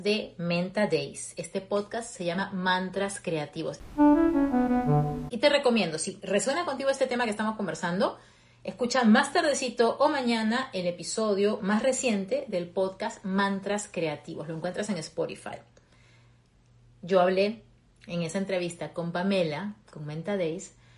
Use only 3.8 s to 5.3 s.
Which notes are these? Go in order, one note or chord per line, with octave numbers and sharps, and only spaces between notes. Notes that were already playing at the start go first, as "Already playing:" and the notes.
D4
E4
C#4
B3
B3
D3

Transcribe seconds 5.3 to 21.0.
Y te recomiendo, si resuena contigo este tema que estamos conversando, escucha más tardecito o mañana el episodio más reciente del podcast Mantras Creativos. Lo encuentras en Spotify. Yo hablé en esa entrevista con Pamela, con Menta Days,